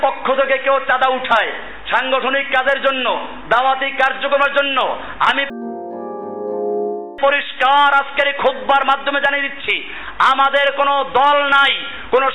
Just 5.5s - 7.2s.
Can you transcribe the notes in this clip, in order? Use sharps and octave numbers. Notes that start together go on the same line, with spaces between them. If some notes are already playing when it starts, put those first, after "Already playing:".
Already playing: A#2 D4 G4
G2 F3 A#3
G#2 G3 D4 G#4
G#2 F3 C4
F3 G#3 D4